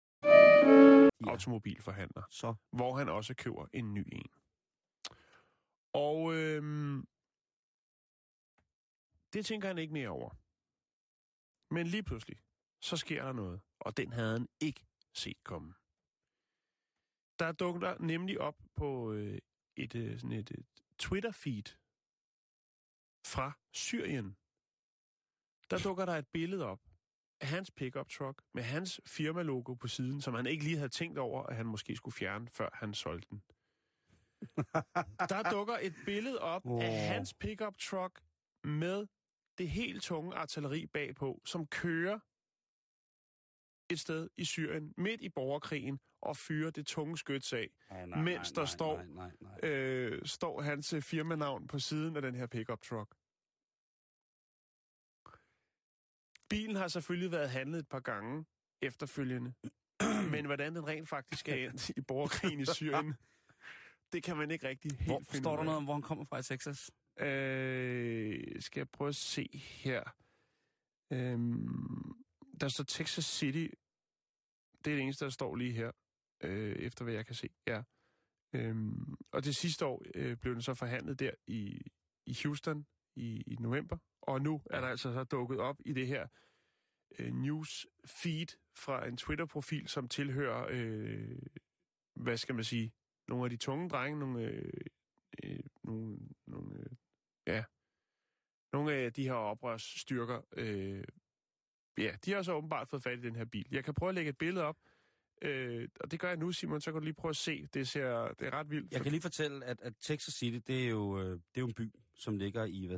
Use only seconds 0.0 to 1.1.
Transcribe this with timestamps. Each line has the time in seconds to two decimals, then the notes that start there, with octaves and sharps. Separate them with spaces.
0.25 D5 D#5
0.65 C#4 A4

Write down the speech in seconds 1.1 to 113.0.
ja. automobilforhandler så hvor han også køber en ny en. Og øhm, det tænker han ikke mere over. Men lige pludselig, så sker der noget, og den havde han ikke set komme. Der dukker nemlig op på øh, et, øh, sådan et, et Twitter-feed fra Syrien. Der dukker der et billede op af hans pickup truck med hans firmalogo på siden, som han ikke lige havde tænkt over, at han måske skulle fjerne, før han solgte den. Der dukker et billede op oh. af hans pickup truck med det helt tunge artilleri bagpå, som kører et sted i Syrien, midt i borgerkrigen, og fyre det tunge skyts af, Ah, nej, mens der nej, står, Nej, nej, nej. øh, står hans øh, firmanavn på siden af den her pickup truck. Bilen har selvfølgelig været handlet et par gange efterfølgende, men hvordan den rent faktisk er endt i borgerkrigen i Syrien, det kan man ikke rigtig helt Hvor, finde står der noget om, hvor han kommer fra i Texas? Øh, skal jeg prøve at se her. Øh, der står Texas City. Det er det eneste, der står lige her, øh, efter hvad jeg kan se. Ja. Øh, og det sidste år øh, blev den så forhandlet der i, i Houston i, i november. Og nu er der altså så dukket op i det her øh, news feed fra en Twitter-profil, som tilhører, øh, hvad skal man sige, nogle af de tunge drenge, nogle, øh, øh, nogle, nogle af de her oprørsstyrker, øh, ja, de har så åbenbart fået fat i den her bil. Jeg kan prøve at lægge et billede op, øh, og det gør jeg nu, Simon, så kan du lige prøve at se. Det, ser, det er ret vildt. Jeg kan lige fortælle, at, at Texas City, det er, jo, øh, det er jo en by, som ligger i, hvad